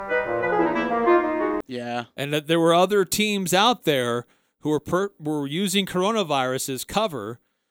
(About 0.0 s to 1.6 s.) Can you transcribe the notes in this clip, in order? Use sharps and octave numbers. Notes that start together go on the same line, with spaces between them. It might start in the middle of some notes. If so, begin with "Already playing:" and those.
Already playing: G3
D#4 B4
A#2
F3 B4
G#4
E2 E4
D#4
A#3 E4
A#3
D#4 F4
D#4
G#3 F#4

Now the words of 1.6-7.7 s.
Yeah. And that there were other teams out there who were per, were using coronavirus as cover,